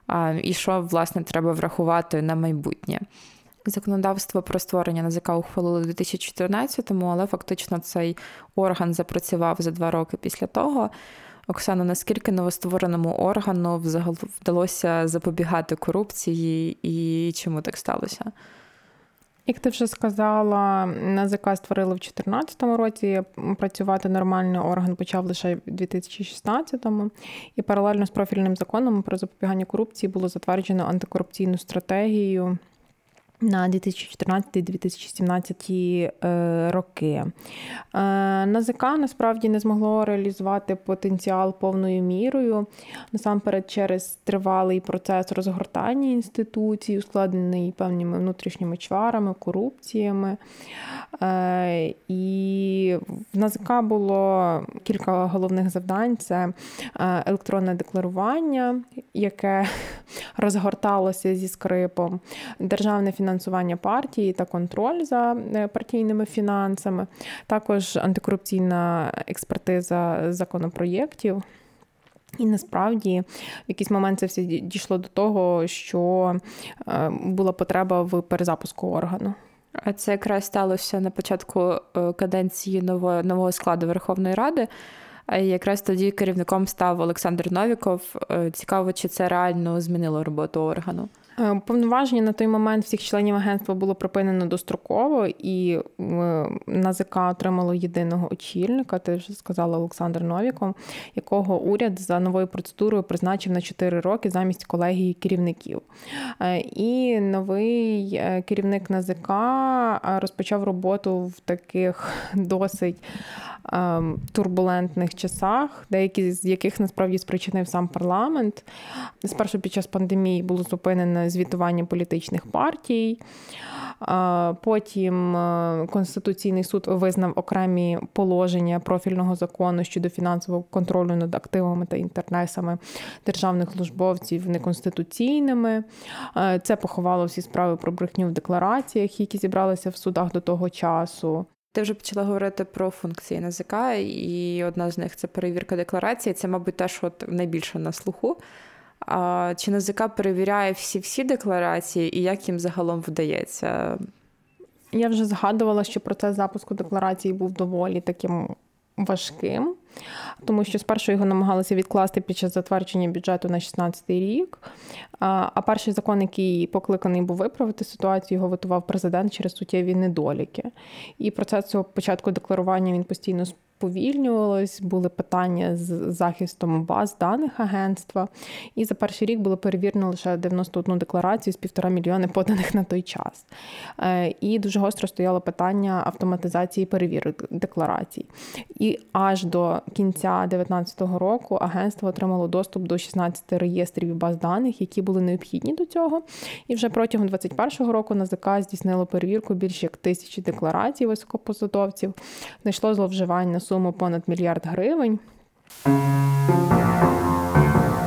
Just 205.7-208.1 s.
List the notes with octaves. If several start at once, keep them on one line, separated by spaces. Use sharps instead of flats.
C#3
F3
A#1
F2
D2
A#1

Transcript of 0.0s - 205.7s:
і що, власне, треба врахувати на майбутнє. Законодавство про створення НАЗК ухвалили у 2014-му, але фактично цей орган запрацював за два роки після того. Оксано, наскільки новоствореному органу взагалі вдалося запобігати корупції і чому так сталося? Як ти вже сказала, НАЗК створили в 2014 році. Працювати нормальний орган почав лише в 2016-му. І паралельно з профільним законом про запобігання корупції було затверджено антикорупційну стратегію на 2014-2017 е, роки. Е, НАЗК насправді не змогло реалізувати потенціал повною мірою, насамперед через тривалий процес розгортання інституцій, ускладнений певними внутрішніми чварами, корупціями. Е, і в НАЗК було кілька головних завдань: це електронне декларування, яке розгорталося зі скрипом, державне фінансування фінансування партії та контроль за е, партійними фінансами, також антикорупційна експертиза законопроєктів. І насправді в якийсь момент це все дійшло до того, що е, була потреба в перезапуску органу. А це якраз сталося на початку е, каденції нового нового складу Верховної Ради. Якраз тоді керівником став Олександр Новіков. Цікаво, чи це реально змінило роботу органу. Е, повноваження на той момент всіх членів агентства було припинено достроково, і е, НАЗК отримало єдиного очільника, ти вже сказала Олександр Новіков, якого уряд за новою процедурою призначив на 4 роки замість колегії керівників. Е, і новий керівник НАЗК розпочав роботу в таких досить турбулентних часах, деякі з яких насправді спричинив сам парламент. Спершу під час пандемії було зупинено звітування політичних партій. Потім е, Конституційний суд визнав окремі положення профільного закону щодо фінансового контролю над активами та інтернесами державних службовців неконституційними. Е, це поховало всі справи про брехню в деклараціях, які зібралися в судах до того часу. Ти вже почала говорити про функції НАЗК, і одна з них це перевірка декларації. Це, мабуть, теж от найбільше на слуху. Чи НАЗК перевіряє всі-всі декларації і як їм загалом вдається? Я вже згадувала, що процес запуску декларації був доволі таким важким, тому що спершу його намагалися відкласти під час затвердження бюджету на 2016 рік. А перший закон, який покликаний був виправити ситуацію, його готував президент через суттєві недоліки. І процес цього початку декларування він постійно сповільнювалось, були питання з захистом баз даних агентства. І за перший рік було перевірено лише 91 декларацію з півтора мільйони поданих на той час. Е, і дуже гостро стояло питання автоматизації перевірок декларацій. І аж до кінця 2019 року агентство отримало доступ до 16 реєстрів і баз даних, які були необхідні до цього. І вже протягом 2021 року НАЗК здійснило перевірку більше як тисячі декларацій високопосадовців, знайшло зловживань на суму понад мільярд гривень.